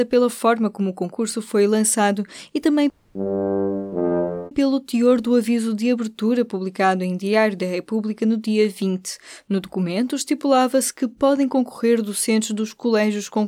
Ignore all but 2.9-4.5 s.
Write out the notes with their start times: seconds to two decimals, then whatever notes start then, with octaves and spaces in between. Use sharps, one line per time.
3.16 G2
3.92 F2